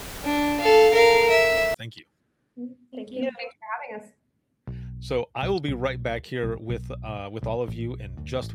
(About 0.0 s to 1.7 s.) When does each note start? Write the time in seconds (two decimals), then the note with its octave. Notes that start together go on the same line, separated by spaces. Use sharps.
0.24 D4
0.60 A4 F5
0.93 A#4 F5
1.30 E5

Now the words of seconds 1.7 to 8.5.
Thank you. Thank you. Thanks for having us. So I will be right back here with uh, with all of you in just